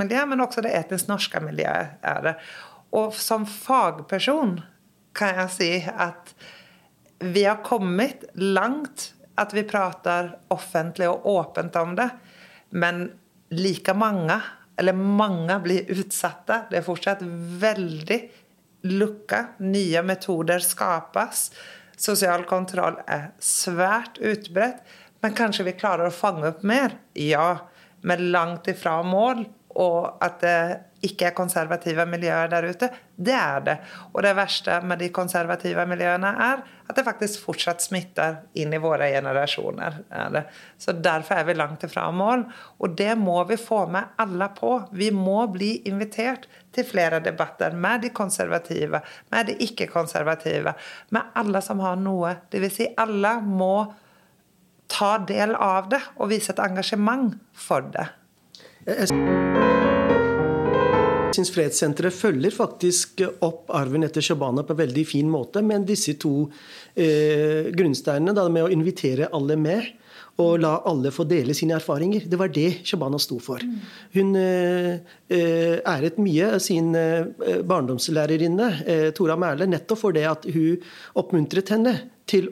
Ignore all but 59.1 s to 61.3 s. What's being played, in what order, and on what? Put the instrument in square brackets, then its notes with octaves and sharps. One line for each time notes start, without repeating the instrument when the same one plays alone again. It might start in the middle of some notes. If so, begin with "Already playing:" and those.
Already playing: [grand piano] C#2 C#3 A#4
F#3
A3 C5
B4
C5
F2 C#5
C3 A#4
D#3
G#3 B4
C5
B4
C2 A4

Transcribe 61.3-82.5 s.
syns Fredssenteret følger faktisk opp arven etter Shabana på en veldig fin måte, men disse to eh, grunnsteinene. Da, med å invitere alle med og la alle få dele sine erfaringer. Det var det Shabana sto for. Hun eh, eh æret mye av sin eh, barndomslærerinne, eh, Tora Mæhle, nettopp for det at hun oppmuntret henne til